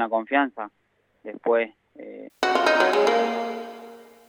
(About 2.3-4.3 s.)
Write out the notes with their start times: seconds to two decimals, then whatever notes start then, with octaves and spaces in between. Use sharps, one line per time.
2.43 F#4
2.55 F4
2.66 D#4
2.80 F#3
2.93 G#3
3.07 A#3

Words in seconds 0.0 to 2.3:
la confianza. Después